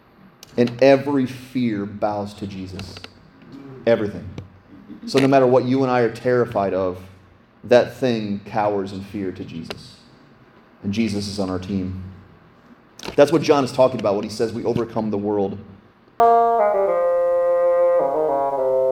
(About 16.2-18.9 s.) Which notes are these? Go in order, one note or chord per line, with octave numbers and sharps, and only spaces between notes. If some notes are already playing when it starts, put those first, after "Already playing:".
Already playing: A#3
G#3
G3
F3
C#3
D#3
C#3
C#3
C3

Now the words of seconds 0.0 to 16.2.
And every fear bows to Jesus. Everything. So no matter what you and I are terrified of, that thing cowers in fear to Jesus. And Jesus is on our team. That's what John is talking about when he says we overcome the world.